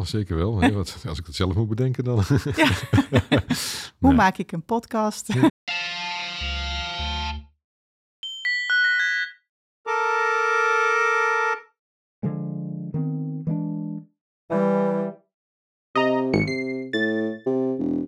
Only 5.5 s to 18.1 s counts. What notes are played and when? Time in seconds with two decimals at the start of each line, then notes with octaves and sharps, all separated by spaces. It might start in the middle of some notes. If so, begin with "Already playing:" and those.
5.69 F5 A5
6.41 C#2
6.99 D2
8.23 G7
8.45 B6
8.70 F#6
8.84 A#6
9.00 G#6
9.87 A4 A#4 A5 A#5 D6
12.23 D3 F3 G#3
12.94 D#3 B3 C4
13.47 E3 G#3 A#3 D4
14.50 E3 G3
15.95 C3 D#5 A#5
16.33 G#1 C#7
16.48 C3 C7
16.93 A2 A6
17.46 C3
17.79 E1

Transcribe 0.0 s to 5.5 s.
Zeker wel. Hè, want als ik het zelf moet bedenken, dan. Ja. Hoe maak ik een podcast